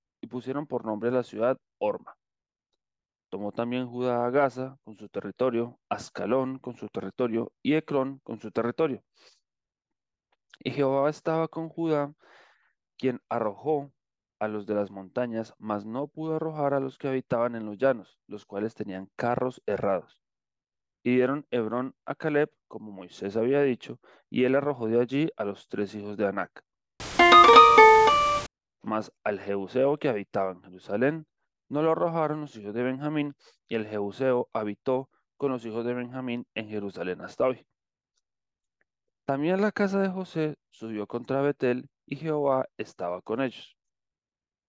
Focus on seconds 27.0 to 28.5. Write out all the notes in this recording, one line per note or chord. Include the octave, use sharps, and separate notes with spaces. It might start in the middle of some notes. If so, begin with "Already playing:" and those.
F4
D#6
A#4 D6
D5 D#6
A4
D5